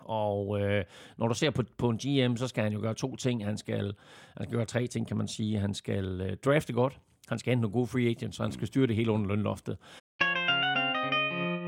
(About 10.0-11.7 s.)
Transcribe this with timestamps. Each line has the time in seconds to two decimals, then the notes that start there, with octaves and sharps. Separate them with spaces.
10.21 F3 C#5
10.36 C5
10.48 C#3 F5
10.63 F#5
10.75 C4 F5
10.95 D#5
11.03 C#3
11.12 D#5
11.31 F3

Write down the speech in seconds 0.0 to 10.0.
Og øh, når du ser på, på en GM, så skal han jo gøre to ting. Han skal, han skal gøre tre ting, kan man sige. Han skal øh, drafte godt. Han skal hente nogle gode free agents, så han skal styre det hele under lønloftet.